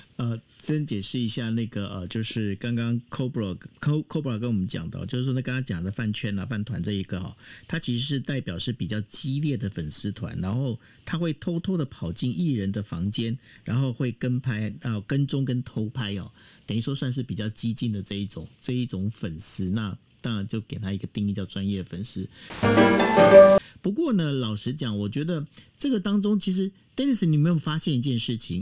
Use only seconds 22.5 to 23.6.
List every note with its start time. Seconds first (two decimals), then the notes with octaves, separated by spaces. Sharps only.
22.63 G#2 A#3
22.77 G3 A#3 E4
22.99 A3 A5
23.17 A2 D3 F3 G3
23.31 G3 D5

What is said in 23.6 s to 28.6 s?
不过呢，老实讲，我觉得 这个当中，其实 Dennis，你有没有发现一件事情？